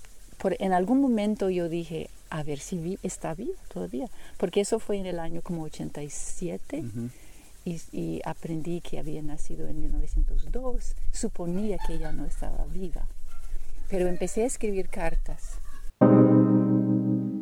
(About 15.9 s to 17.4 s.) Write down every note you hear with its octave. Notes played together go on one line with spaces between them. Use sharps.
B2 G3 G#3 C4 D#4